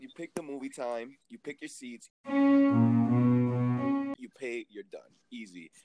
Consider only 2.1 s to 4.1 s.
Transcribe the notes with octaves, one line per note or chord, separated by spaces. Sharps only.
C#4
A#2
B2
B2
C#4